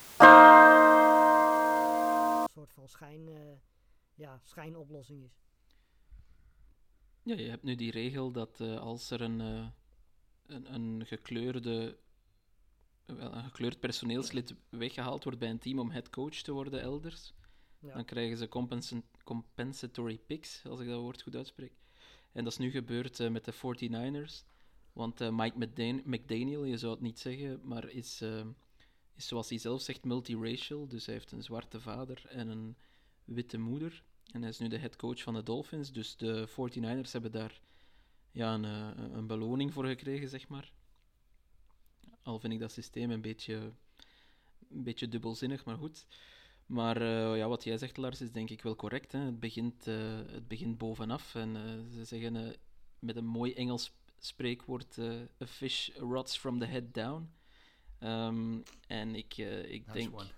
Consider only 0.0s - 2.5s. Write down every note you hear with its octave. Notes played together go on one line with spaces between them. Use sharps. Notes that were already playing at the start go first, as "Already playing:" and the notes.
A#3 D#4 C5